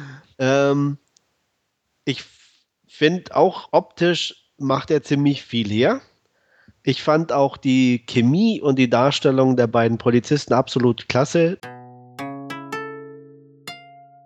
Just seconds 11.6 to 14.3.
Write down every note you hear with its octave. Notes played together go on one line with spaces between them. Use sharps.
B2
C#3
E4
A4
F5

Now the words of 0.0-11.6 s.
Ähm, ich finde auch optisch macht er ziemlich viel her. Ich fand auch die Chemie und die Darstellung der beiden Polizisten absolut klasse.